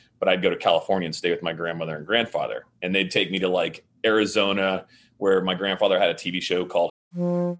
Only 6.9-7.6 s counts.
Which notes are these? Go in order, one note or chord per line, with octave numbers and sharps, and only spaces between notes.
F3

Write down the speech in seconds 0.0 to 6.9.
but I'd go to California and stay with my grandmother and grandfather. And they'd take me to like Arizona, where my grandfather had a TV show called